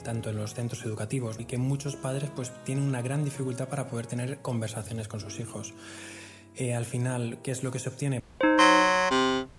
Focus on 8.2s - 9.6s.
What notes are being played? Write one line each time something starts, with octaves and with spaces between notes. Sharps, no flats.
D#4 C5
F#3 C6
C3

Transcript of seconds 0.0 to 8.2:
tanto en los centros educativos y que muchos padres pues tienen una gran dificultad para poder tener conversaciones con sus hijos. Eh, al final, ¿qué es lo que se obtiene?